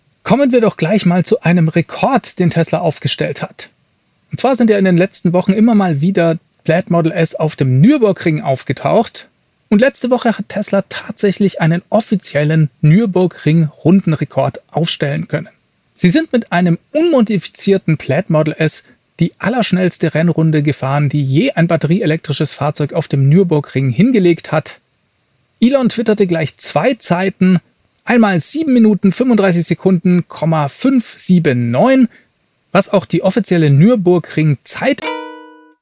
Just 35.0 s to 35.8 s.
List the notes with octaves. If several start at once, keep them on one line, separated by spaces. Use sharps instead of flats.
D#4 A#4 B4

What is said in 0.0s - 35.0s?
Kommen wir doch gleich mal zu einem Rekord, den Tesla aufgestellt hat. Und zwar sind ja in den letzten Wochen immer mal wieder Plaid Model S auf dem Nürburgring aufgetaucht. Und letzte Woche hat Tesla tatsächlich einen offiziellen Nürburgring-Rundenrekord aufstellen können. Sie sind mit einem unmodifizierten Plaid Model S die allerschnellste Rennrunde gefahren, die je ein batterieelektrisches Fahrzeug auf dem Nürburgring hingelegt hat. Elon twitterte gleich zwei Zeiten, einmal 7 Minuten 35 Sekunden, 579, was auch die offizielle Nürburgring-Zeit